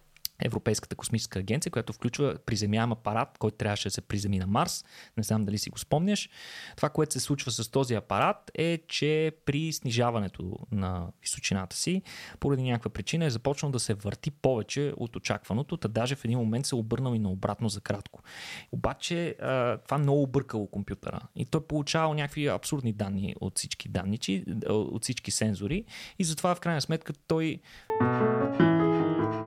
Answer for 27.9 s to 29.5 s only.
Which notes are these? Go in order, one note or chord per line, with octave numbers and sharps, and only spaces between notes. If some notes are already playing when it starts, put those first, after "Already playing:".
Already playing: A4
B2
A3
C#4
E3
G#4
D#3
A2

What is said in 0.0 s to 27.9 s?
Европейската космическа агенция, която включва приземяем апарат, който трябваше да се приземи на Марс. Не знам дали си го спомняш. Това, което се случва с този апарат е, че при снижаването на височината си, поради някаква причина е започнал да се върти повече от очакваното, та даже в един момент се е обърнал и наобратно за кратко. Обаче това много объркало компютъра и той получавал някакви абсурдни данни от всички данничи, от всички сензори и затова в крайна сметка той